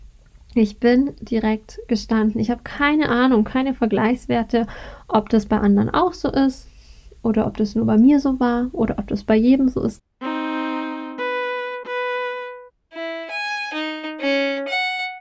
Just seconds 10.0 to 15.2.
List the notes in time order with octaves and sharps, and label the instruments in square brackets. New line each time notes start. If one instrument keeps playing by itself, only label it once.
[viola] C4 D#4
B4
B4
[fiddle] E4
G#5
D#4
C#4
F#5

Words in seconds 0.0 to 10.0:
Ich bin direkt gestanden. Ich habe keine Ahnung, keine Vergleichswerte, ob das bei anderen auch so ist oder ob das nur bei mir so war oder ob das bei jedem so ist,